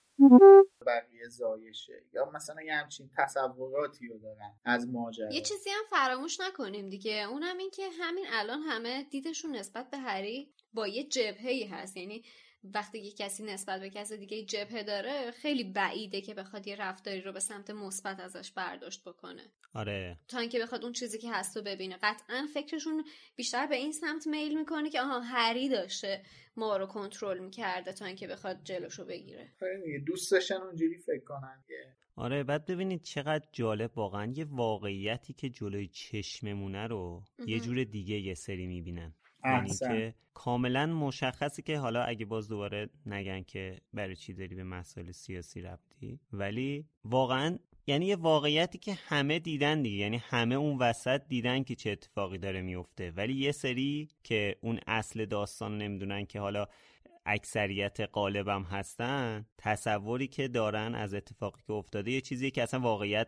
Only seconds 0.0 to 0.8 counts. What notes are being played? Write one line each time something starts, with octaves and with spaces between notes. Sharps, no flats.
C#4
B3
G4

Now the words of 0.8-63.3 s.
بقیه زایشه. یا مثلا یه همچین تصوراتی رو دارن از ماجرا. یه چیزی هم فراموش نکنیم دیگه. اونم این که همین الان همه دیدشون نسبت به هری با یه جبهه هست. یعنی وقتی یه کسی نسبت به کسی دیگه جبهه داره خیلی بعیده که بخواد یه رفتاری رو به سمت مثبت ازش برداشت بکنه. آره. تا اینکه بخواد اون چیزی که هست رو ببینه. قطعا فکرشون بیشتر به این سمت میل می‌کنه که آها هری داشته ما رو کنترل می‌کرده تا اینکه بخواد جلوشو بگیره. خیلی دوست داشتن اونجوری فکر کنن آره بعد ببینید چقدر جالب واقعا. یه واقعیتی که جلوی چشممونه رو یه جور دیگه یه سری می‌بینن. یعنی که کاملا مشخصه که حالا اگه باز دوباره نگن که برای چی داری به مسائل سیاسی ربطی. ولی واقعا یعنی یه واقعیتی که همه دیدن دیگه. یعنی همه اون وسط دیدن که چه اتفاقی داره میفته. ولی یه سری که اون اصل داستان نمی‌دونن که حالا اکثریت قالبم هستن تصوری که دارن از اتفاقی که افتاده یه چیزی که اصلا واقعیت